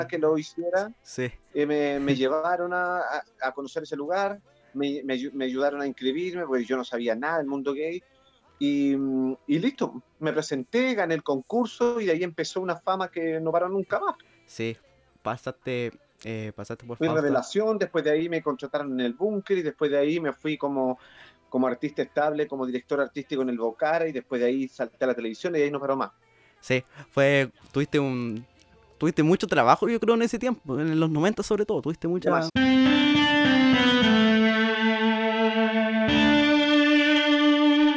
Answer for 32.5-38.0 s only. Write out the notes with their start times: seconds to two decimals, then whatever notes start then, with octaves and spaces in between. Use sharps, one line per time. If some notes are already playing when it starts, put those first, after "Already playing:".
32.56 C4
32.86 D4
33.15 D4
33.45 C4
33.73 B3
34.03 A3
36.08 D4